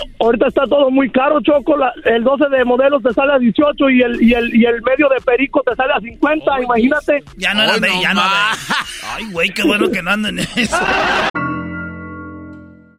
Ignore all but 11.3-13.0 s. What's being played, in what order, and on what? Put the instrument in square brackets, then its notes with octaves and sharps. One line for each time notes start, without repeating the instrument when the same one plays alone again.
[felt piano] F1 D4 C#6 F6 B6 E7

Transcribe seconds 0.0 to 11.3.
ahorita está todo muy caro, Choco. la- el 12 de modelos te sale a 18 y el, y el, y el medio de perico te sale a 50, imagínate. Ya no ve, no ya no ve. Ay, güey, qué bueno que no anden en eso.